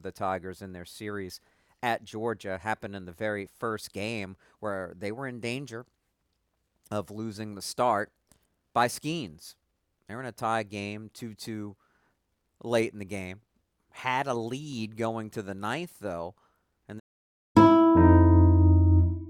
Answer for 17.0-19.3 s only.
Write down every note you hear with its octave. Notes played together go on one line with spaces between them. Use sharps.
E4
F2 D#4